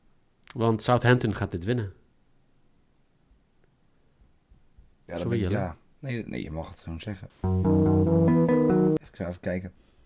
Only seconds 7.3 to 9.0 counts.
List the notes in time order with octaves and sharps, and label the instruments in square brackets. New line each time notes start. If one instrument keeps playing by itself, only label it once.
[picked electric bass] F#2
[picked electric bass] F#2 [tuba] D#3
[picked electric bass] F#2
[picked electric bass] F#2 [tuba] E3
[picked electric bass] B3
[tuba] D#3 [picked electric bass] B3
[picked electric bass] F#3